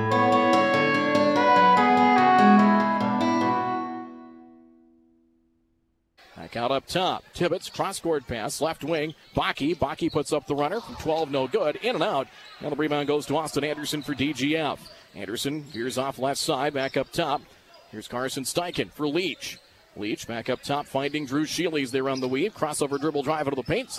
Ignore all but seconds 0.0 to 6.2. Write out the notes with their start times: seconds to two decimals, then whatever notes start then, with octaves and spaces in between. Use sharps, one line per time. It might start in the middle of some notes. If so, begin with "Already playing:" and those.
Already playing: A2
0.11 B3 C#5
0.32 B3
0.53 D3
0.74 D3
0.94 D4
1.15 D4
1.36 F#4 B4
1.56 F#3
1.77 B3 G#4
1.97 B3
2.17 C#3 F#4
2.38 G#3
2.58 G#3 E4
2.80 C#3
3.00 B2 D4
3.21 E4
3.41 B2 F#4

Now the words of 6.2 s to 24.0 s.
Back out up top. Tibbetts, cross court pass, left wing. Baki. Baki puts up the runner from 12, no good. In and out. Now the rebound goes to Austin Anderson for DGF. Anderson veers off left side, back up top. Here's Carson Steichen for Leach. Leach back up top, finding Drew Sheely's there on the weave. Crossover dribble drive into the paint.